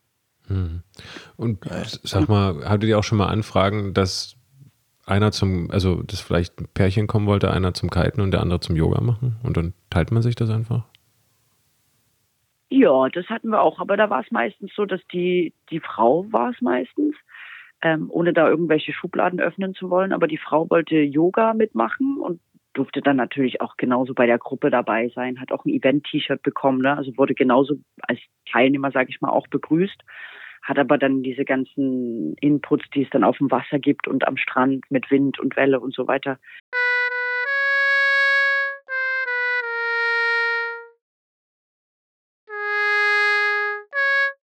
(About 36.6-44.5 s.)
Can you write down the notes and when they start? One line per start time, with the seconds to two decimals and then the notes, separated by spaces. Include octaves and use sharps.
36.73 B4
37.09 B4
37.46 C#5
38.90 C5
39.26 B4
39.63 A#4
42.50 G#4
43.94 C#5